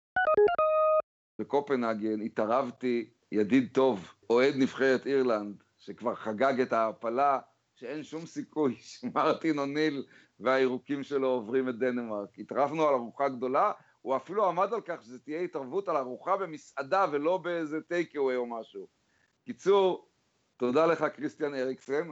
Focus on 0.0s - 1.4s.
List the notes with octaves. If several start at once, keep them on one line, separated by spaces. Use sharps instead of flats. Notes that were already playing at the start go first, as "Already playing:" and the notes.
F#5
D#5
G#4
F5
D#5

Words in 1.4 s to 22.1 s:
בקופנהגן, התערבתי ידיד טוב, אוהד נבחרת אירלנד, שכבר חגג את ההעפלה, שאין שום סיכוי שמרטין אוניל והירוקים שלו עוברים את דנמרק. התערבנו על ארוחה גדולה, הוא אפילו עמד על כך שזה תהיה התערבות על ארוחה במסעדה ולא באיזה טייק אווי או משהו. קיצור, תודה לך קריסטיאן אריקסן,